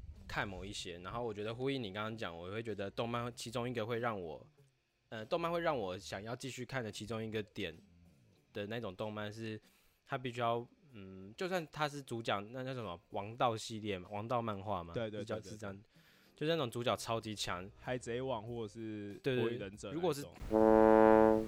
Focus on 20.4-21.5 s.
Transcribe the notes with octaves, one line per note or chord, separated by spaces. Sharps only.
A2